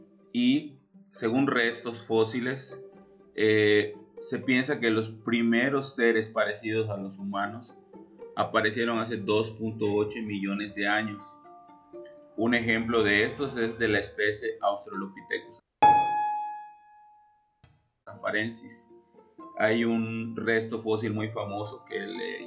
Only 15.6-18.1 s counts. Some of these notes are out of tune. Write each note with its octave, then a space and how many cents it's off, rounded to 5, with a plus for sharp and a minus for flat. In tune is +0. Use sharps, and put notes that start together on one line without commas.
G#5 +20